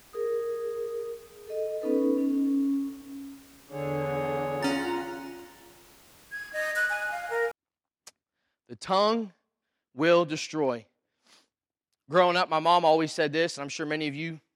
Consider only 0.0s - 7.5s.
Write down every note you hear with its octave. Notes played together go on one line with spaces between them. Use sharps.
G#4 A#4 D#6
A4 D#5
B3 C#4 D#4 A4 B4
C#4
E2 D3 G#4 C#5
C#4 F4 F#5 A#5 A6
G#6
D#5
F#6
G#5
F5
A#4